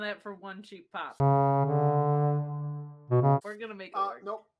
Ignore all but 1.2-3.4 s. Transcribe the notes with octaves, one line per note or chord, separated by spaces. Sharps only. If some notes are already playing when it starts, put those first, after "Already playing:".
Already playing: C#3
D3
B2
C#3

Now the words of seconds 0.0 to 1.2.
that for one cheap pop.